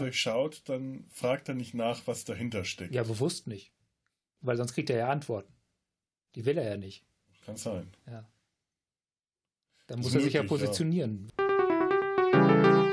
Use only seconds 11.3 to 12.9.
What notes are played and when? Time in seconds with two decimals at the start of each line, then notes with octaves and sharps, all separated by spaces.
11.39 G4
11.49 G4
11.59 F#4
11.70 E4
11.80 F#4
11.91 G4
12.02 G4
12.18 F#4
12.33 C#3 E3 G3 G4
12.49 A4
12.64 G4